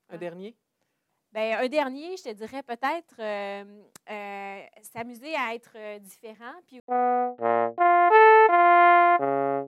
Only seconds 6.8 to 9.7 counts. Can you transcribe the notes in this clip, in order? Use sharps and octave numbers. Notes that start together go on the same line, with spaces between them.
B3
A#2
F4
A4
F4
C#3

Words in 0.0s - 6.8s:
Un Ouais. dernier? Bien, un dernier, je te dirais peut-être euh, euh, s'amuser à être euh, différent, puis